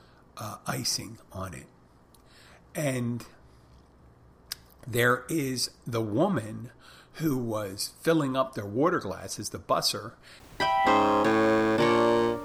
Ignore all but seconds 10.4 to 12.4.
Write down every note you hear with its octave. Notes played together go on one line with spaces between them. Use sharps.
E5 G5 B5
G#2 C#4 C5
A2 C#5
A#2 D4 A#4 C#5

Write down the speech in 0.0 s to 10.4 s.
uh, icing on it. And there is the woman who was filling up their water glasses, the busser,